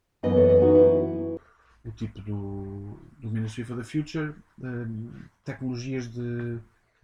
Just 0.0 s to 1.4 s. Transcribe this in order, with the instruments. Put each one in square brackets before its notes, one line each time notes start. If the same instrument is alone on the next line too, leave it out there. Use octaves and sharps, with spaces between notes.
[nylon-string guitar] F#2 E3 B3 B4 D#5
A4 C#5
B4 D#5
D#4 F#4
E4